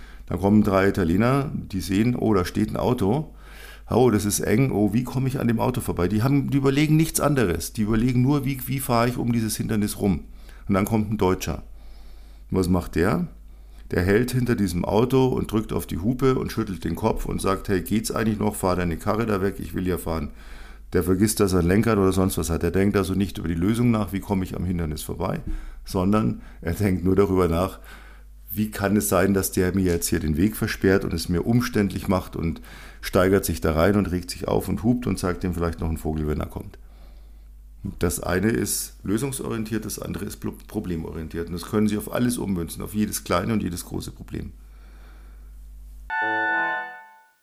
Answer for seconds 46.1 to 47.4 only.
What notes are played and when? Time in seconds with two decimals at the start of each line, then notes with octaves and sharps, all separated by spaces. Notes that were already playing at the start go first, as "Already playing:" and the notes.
Already playing: F#5 A5
46.21 A2
46.47 E3 G#3